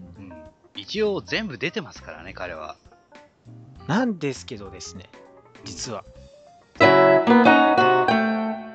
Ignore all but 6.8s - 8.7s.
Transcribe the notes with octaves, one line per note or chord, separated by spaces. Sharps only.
C#3 F#3 E4 E5
A#3 B3
C#4 D#4 F#5 A#5
C3 F#4
A3 G5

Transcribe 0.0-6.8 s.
んうん。一応全部出てますからね、彼は。なんですけどですね、実は、はい。